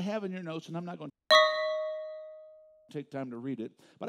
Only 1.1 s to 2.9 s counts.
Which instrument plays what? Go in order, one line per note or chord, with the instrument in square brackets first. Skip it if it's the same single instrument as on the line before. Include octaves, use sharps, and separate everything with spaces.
[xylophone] D#5 C#6 D#6 B6